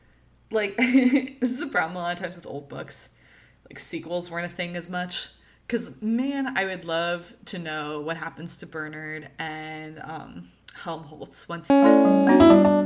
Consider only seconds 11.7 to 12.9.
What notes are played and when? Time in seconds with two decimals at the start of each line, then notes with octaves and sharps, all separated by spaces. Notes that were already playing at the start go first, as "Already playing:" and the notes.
Already playing: C#4
11.82 A3 E4 A4 D5
12.05 G3
12.27 B3 D4 F#4 C#5
12.40 E4
12.50 G3 D4
12.65 D4